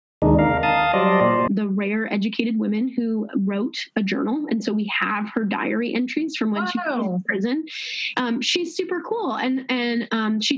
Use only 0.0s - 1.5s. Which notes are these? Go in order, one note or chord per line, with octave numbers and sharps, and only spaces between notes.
D#2 C3 D#3 G#3 D4 D#4
A#4 F5
F5 A5 D#6
F#3 G3 C5 D5 D#5
A#2 C5